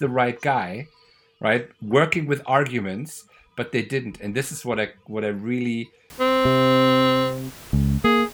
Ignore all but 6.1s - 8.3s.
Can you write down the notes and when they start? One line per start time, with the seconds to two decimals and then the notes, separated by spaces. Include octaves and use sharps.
6.20 C4
6.45 C3
7.73 C#2
8.04 A#3 G#4